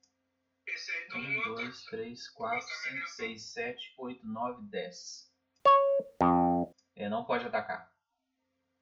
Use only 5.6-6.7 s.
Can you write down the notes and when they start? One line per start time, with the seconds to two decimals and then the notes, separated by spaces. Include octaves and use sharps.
5.65 C#5
6.21 F2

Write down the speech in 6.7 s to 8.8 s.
É, não pode atacar.